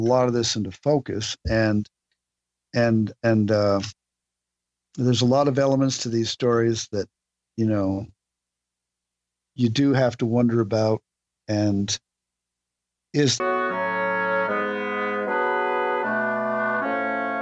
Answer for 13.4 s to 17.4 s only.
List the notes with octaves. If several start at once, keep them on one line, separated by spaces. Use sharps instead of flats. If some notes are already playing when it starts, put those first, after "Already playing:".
Already playing: A2 F#3 B3 F#4
A2 F#3 C#4
G#2 G#3 B3
F#3 B3 D4 G#4 B4
B2 A3 D4
A2 F3 A3 C#4